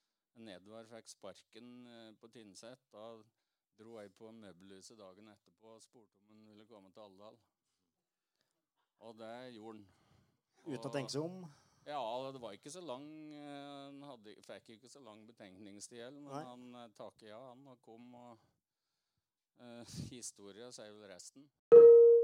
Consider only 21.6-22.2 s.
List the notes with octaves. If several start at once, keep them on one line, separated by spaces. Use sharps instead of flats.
A#4